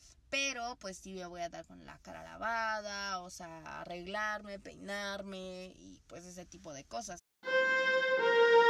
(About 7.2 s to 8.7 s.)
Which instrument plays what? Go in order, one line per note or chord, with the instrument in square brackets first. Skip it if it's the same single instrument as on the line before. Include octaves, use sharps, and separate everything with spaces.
[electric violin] C5
A#4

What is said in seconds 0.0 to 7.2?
pero pues sí me voy a dar con la cara lavada, o sea, arreglarme, peinarme y pues ese tipo de cosas.